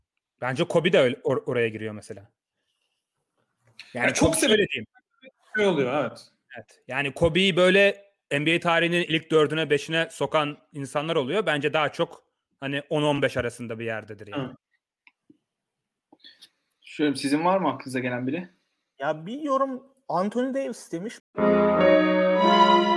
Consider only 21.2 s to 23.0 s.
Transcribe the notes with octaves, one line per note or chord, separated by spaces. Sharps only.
F2 G#3 D#5
F#3 D#4 C#5
G#3 F4 B5